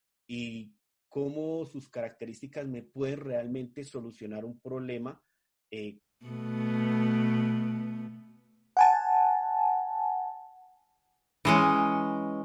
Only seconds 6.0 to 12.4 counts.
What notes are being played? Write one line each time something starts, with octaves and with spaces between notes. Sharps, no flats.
B2 A3 B3
F#5 G#5 A5
E3 G#3 C#4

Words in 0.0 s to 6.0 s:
y cómo sus características me pueden realmente solucionar un problema eh,